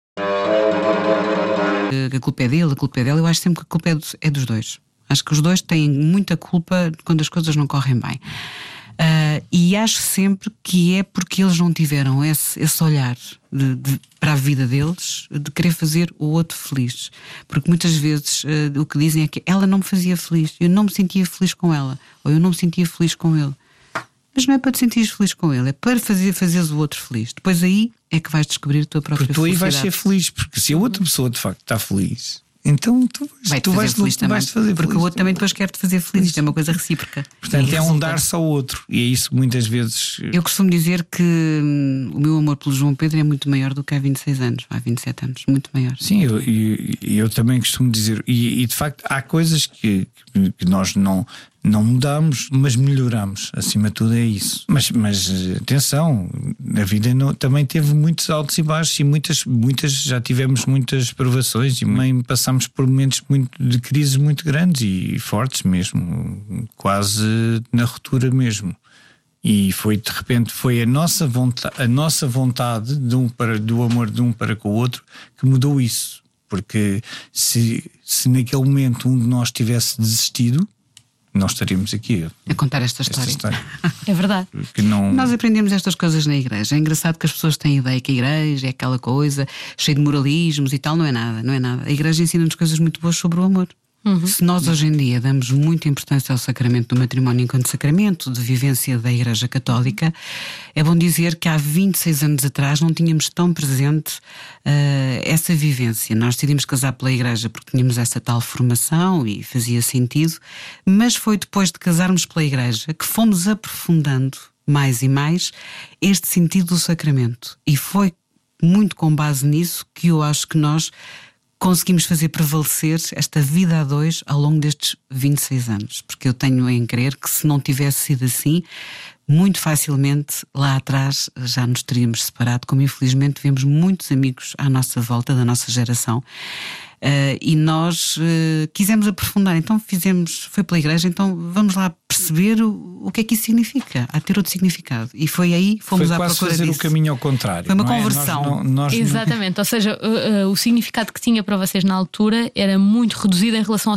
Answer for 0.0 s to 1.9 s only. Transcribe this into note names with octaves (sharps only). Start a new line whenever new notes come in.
G2
G#2
G2
G#2
G2
G#2
G2
G#2
G2
G#2
G2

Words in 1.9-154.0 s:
que a culpa é dele, a culpa é dela. Eu acho sempre que a culpa é, é dos dois. Acho que os dois têm muita culpa quando as coisas não correm bem. Uh, e acho sempre que é porque eles não tiveram esse, esse olhar de, de, para a vida deles de querer fazer o outro feliz. Porque muitas vezes uh, o que dizem é que ela não me fazia feliz, eu não me sentia feliz com ela, ou eu não me sentia feliz com ele. Mas não é para te sentires feliz com ele, é para fazer fazeres o outro feliz. Depois aí é que vais descobrir a tua própria porque tu aí vais ser feliz, porque se a outra pessoa de facto está feliz, então tu, Vai tu vais, feliz tu vais fazer Porque feliz, o outro também depois quer te fazer feliz. Isto é uma coisa recíproca. Portanto, é um dar-se ao outro. E é isso muitas vezes. Eu costumo dizer que hum, o meu amor pelo João Pedro é muito maior do que há 26 anos, há 27 anos. Muito maior. Sim, eu, eu, eu também costumo dizer. E, e, de facto, há coisas que, que nós não, não mudamos, mas melhoramos. Acima de tudo é isso. Mas, mas atenção, a vida não, também teve muitos altos e baixos e muitas, muitas já tivemos muitas provações e também passamos por momentos muito, de crises muito grandes e fortes mesmo, quase na ruptura mesmo. E foi de repente foi a nossa vontade, a nossa vontade de um para, do amor de um para com o outro que mudou isso. Porque se, se naquele momento um de nós tivesse desistido, nós estaríamos aqui a contar esta história. Esta história. é verdade. Não... Nós aprendemos estas coisas na igreja. É engraçado que as pessoas têm ideia que a igreja é aquela coisa cheia de moralismos e tal. Não é nada, não é nada. A igreja ensina-nos coisas muito boas sobre o amor. Uhum. Se nós hoje em dia damos muita importância ao sacramento do matrimónio enquanto sacramento de vivência da Igreja Católica, é bom dizer que há 26 anos atrás não tínhamos tão presente uh, essa vivência. Nós decidimos casar pela Igreja porque tínhamos essa tal formação e fazia sentido, mas foi depois de casarmos pela Igreja que fomos aprofundando mais e mais este sentido do sacramento. E foi muito com base nisso que eu acho que nós conseguimos fazer prevalecer esta vida a dois ao longo destes 26 anos. Porque eu tenho em crer que se não tivesse sido assim, muito facilmente lá atrás já nos teríamos separado, como infelizmente vemos muitos amigos à nossa volta, da nossa geração. Uh, e nós uh, quisemos aprofundar, então fizemos, foi pela igreja, então vamos lá perceber o, o que é que isso significa, a ter outro significado. E foi aí, fomos foi à procura fazer disso. o caminho ao contrário. Foi uma é? conversão. Nós, nós Exatamente, ou seja, o, o, significado que tinha para vocês na altura era muito reduzido em relação ao